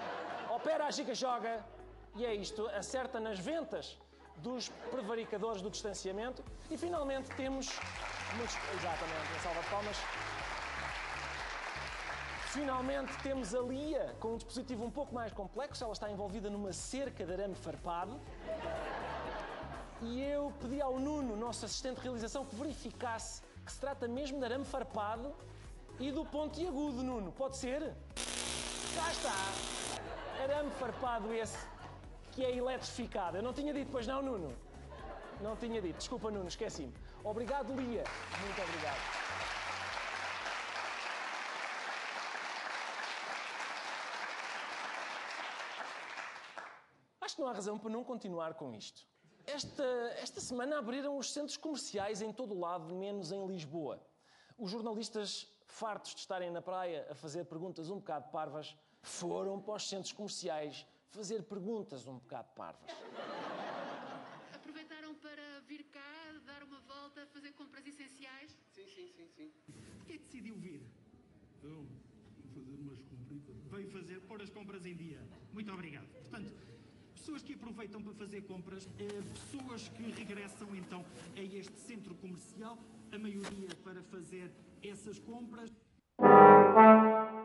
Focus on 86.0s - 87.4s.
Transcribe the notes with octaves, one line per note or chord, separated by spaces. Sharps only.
G#2 D#3 G3 B3
A3